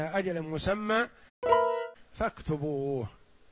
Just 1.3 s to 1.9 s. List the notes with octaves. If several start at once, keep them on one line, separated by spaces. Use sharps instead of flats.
A#4 B4 E5 B5